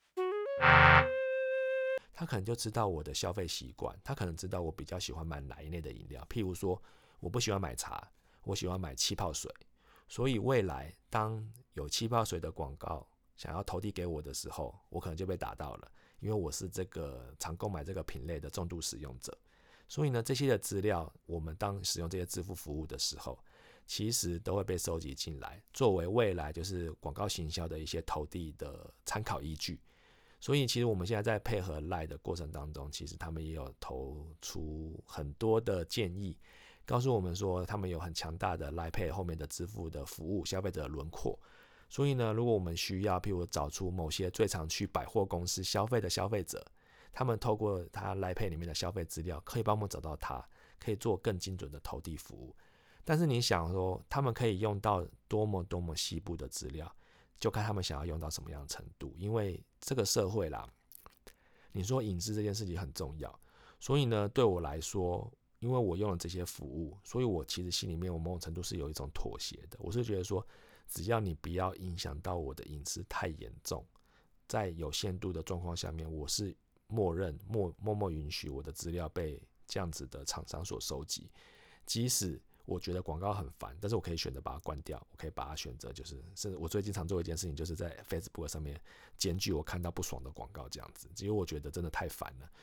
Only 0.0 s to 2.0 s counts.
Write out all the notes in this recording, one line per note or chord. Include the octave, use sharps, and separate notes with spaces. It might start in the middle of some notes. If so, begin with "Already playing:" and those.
F#4
G#4
C#5
E2 C3 D#3 C5